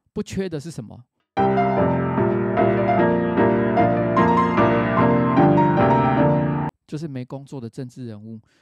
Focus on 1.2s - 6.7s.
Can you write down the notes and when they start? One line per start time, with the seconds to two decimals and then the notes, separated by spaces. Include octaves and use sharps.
1.37 C2 C3 G3 G5
1.57 F5
1.77 F1 F2 C3 D5
2.17 A#1 A#2 G3
2.57 C2 A#2 G3 F5
2.77 D5
2.88 F5
2.97 F2 F3 A#3 D5
3.37 C2 A#2 G3 A#3 D4
3.77 C2 A#2 F3 D4 F5
3.97 D5
4.17 F2 F3 A#3 C6
4.28 A#5
4.37 C6
4.57 C2 A#2 F3 A#3 D4 D6
4.97 F2 C3 A#3 D4 C6
5.37 G2 D3 F3 D4 G5
5.57 A#5
5.77 D2 C3 A#3 D4 G5
5.90 A#5
6.04 G5
6.17 F2 D3 A#3 D4